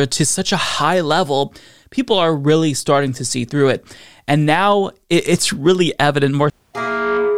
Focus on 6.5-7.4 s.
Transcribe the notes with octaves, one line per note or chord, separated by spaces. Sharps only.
A#3 E4 G#4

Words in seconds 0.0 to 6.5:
to such a high level. People are really starting to see through it. And now it's really evident more